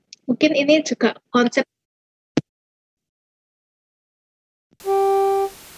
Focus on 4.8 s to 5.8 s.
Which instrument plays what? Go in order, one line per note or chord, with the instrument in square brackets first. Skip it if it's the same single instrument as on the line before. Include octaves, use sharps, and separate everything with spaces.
[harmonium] G4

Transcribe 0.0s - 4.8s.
mungkin ini juga konsep